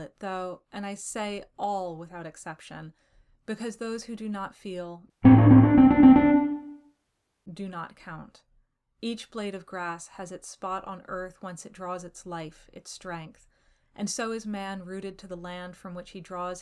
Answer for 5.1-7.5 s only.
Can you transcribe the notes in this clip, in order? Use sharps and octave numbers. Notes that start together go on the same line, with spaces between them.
A2 C4
D4
C4
D4
C4
D4
C4
D4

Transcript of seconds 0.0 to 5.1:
it, though, and I say all without exception, because those who do not feel